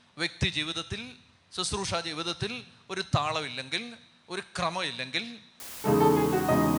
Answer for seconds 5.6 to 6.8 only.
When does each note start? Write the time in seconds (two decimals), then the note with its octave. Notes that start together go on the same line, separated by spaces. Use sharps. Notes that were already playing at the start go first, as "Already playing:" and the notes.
5.84 E2 C#3 G#3 D#4 A4
6.00 A4
6.16 G#4
6.33 F#4
6.49 E2 C#3 G#3 D#4 D#5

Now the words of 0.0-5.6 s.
വ്യക്തി ജീവിതത്തിൽ ശുശ്രൂഷ ജീവിതത്തിൽ ഒരു താളമില്ലെങ്കിൽ ഒരു ക്രമമില്ലെങ്കിൽ